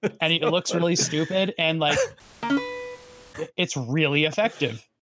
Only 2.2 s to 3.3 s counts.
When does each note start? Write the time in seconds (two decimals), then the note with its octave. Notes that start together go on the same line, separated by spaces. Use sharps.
2.43 A#3
2.50 C#4
2.57 B4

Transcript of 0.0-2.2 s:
and it looks really stupid and like